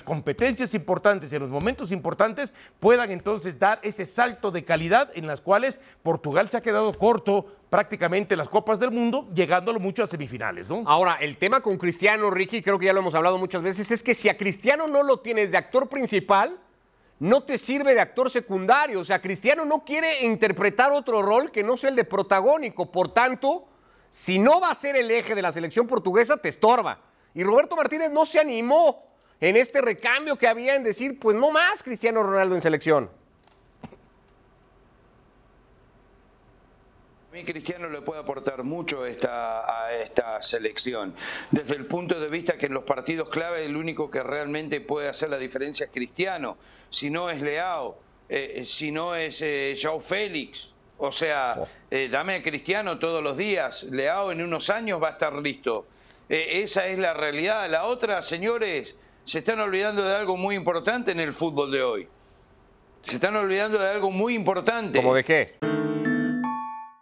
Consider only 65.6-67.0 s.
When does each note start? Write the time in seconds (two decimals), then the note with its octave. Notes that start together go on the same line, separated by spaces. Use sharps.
65.62 D3 D#3 A3
66.05 B3 A6
66.44 A5 C#6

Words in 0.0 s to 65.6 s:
competencias importantes, en los momentos importantes, puedan entonces dar ese salto de calidad en las cuales Portugal se ha quedado corto prácticamente en las Copas del Mundo, llegándolo mucho a semifinales, ¿no? Ahora, el tema con Cristiano, Ricky, creo que ya lo hemos hablado muchas veces, es que si a Cristiano no lo tienes de actor principal, no te sirve de actor secundario. O sea, Cristiano no quiere interpretar otro rol que no sea el de protagónico. Por tanto, si no va a ser el eje de la selección portuguesa, te estorba. Y Roberto Martínez no se animó en este recambio que había en decir, pues no más Cristiano Ronaldo en selección. Mí Cristiano le puede aportar mucho a esta, a esta selección. Desde el punto de vista que en los partidos clave el único que realmente puede hacer la diferencia es Cristiano. Si no es Leao, eh, si no es eh, Joao Félix. O sea, eh, dame a Cristiano todos los días. Leao en unos años va a estar listo. Eh, esa es la realidad. La otra, señores, se están olvidando de algo muy importante en el fútbol de hoy. Se están olvidando de algo muy importante. ¿Cómo de qué?